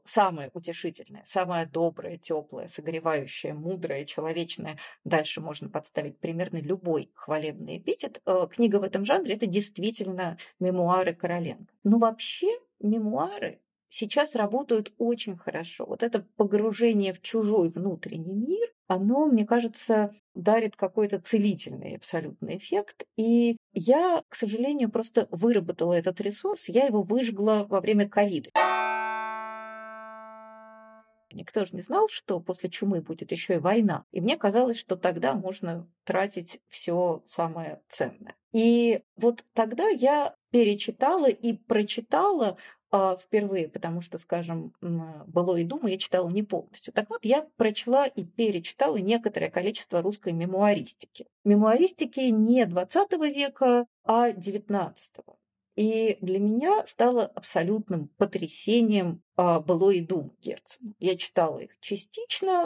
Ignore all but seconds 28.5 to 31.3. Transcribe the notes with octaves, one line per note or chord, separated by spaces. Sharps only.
A3 F#4 D#5 A5